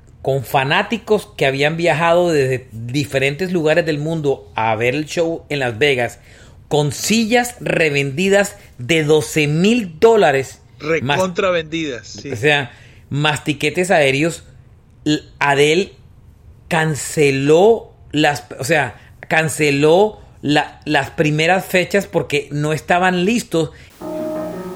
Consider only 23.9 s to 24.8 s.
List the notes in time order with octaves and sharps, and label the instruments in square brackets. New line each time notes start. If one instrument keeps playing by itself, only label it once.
[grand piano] A#1 [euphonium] D#4
[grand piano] A#2
A#1
F#3